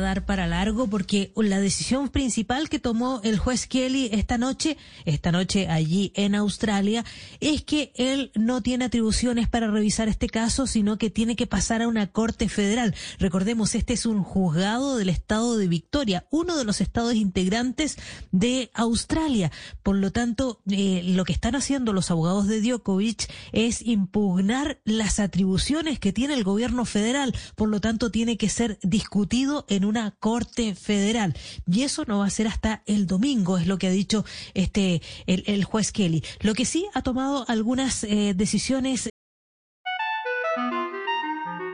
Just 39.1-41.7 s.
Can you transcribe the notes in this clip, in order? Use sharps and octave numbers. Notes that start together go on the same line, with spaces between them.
F#5
A5
B4
E5
B3
F4
G4
A#5
D#4
F3
F#4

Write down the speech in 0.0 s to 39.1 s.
a dar para largo porque la decisión principal que tomó el juez Kelly esta noche, esta noche allí en Australia, es que él no tiene atribuciones para revisar este caso, sino que tiene que pasar a una corte federal. Recordemos, este es un juzgado del estado de Victoria, uno de los estados integrantes de Australia. Por lo tanto, eh, lo que están haciendo los abogados de Djokovic es impugnar las atribuciones que tiene el gobierno federal. Por lo tanto, tiene que ser discutido en una corte federal. Y eso no va a ser hasta el domingo, es lo que ha dicho este el, juez Kelly. Lo que sí ha tomado algunas eh, decisiones